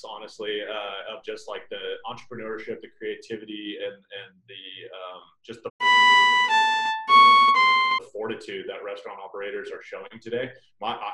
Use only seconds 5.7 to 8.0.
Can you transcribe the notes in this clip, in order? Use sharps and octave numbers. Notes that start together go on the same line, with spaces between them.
B5
A5
C#6
C6